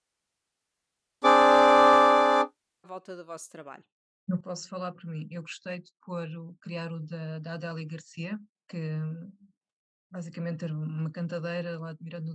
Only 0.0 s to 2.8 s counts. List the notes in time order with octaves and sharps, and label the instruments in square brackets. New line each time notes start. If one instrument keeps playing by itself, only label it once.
[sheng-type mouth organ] C4 D4 G#4 D5 D6